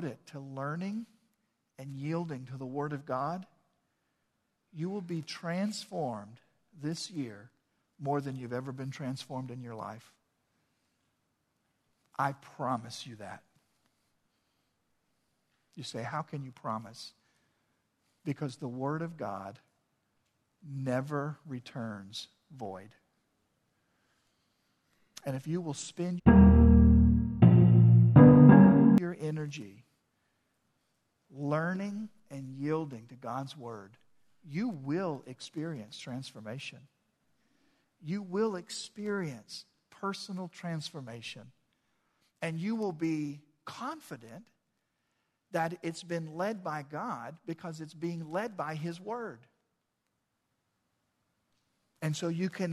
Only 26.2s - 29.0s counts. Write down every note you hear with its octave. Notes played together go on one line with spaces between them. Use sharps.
D#1 G3 A#3
A#2 F3
D3 A#3 B3
G3 A#3 C#4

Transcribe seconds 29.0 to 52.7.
your energy learning and yielding to God's Word, you will experience transformation. You will experience personal transformation. And you will be confident that it's been led by God because it's being led by His Word. And so you can